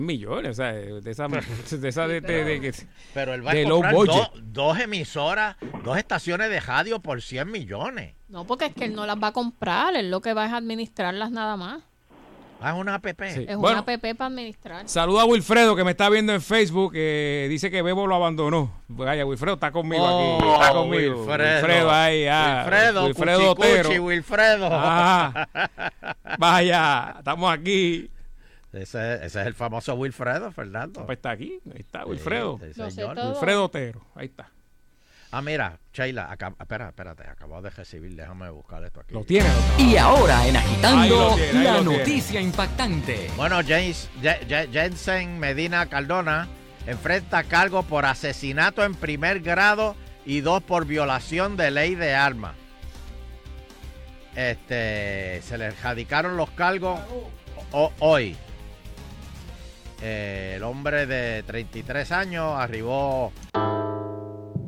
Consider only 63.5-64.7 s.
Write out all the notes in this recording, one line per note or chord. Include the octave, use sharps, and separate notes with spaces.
G#2 E4 G4 A4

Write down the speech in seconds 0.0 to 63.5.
millones, o sea, de esa de, esa de, de- Pero él va de a comprar do- dos emisoras, dos estaciones de radio por 100 millones. No, porque es que él no las va a comprar, él lo que va es administrarlas nada más. Ah, es una app. Sí. Es Bueno, una app para administrar. Saluda a Wilfredo que me está viendo en Facebook, que dice que Bebo lo abandonó. Vaya, Wilfredo está conmigo Oh, aquí, está conmigo. Wilfredo. ahí, ah, Wilfredo, Wilfredo Otero. Wilfredo. Ah, vaya, estamos aquí. Ese, ese es el famoso Wilfredo, Fernando. Pues está aquí, ahí está Wilfredo. Sí, sí, señor. Wilfredo Otero, ahí está. Ah, mira, Sheila, acá, espera, espérate, acabo de recibir, déjame buscar esto aquí. Lo tiene. Y ahora en Agitando, tiene, la noticia impactante. Bueno, James, Je- Je- Jensen Medina Cardona enfrenta cargo por asesinato en primer grado y dos por violación de ley de armas. Este, se le radicaron los cargos ho- hoy. Eh, el hombre de 33 años arribó